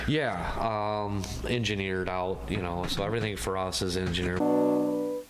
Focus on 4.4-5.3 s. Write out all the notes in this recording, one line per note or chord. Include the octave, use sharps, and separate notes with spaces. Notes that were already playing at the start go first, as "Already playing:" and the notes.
Already playing: B2 F#3 B3 D4
B4
B4